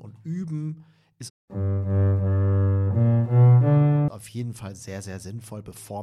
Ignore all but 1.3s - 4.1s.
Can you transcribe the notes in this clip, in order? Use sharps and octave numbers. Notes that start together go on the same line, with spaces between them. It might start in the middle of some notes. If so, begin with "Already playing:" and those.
G2
G2
G2
A#2
B2
D3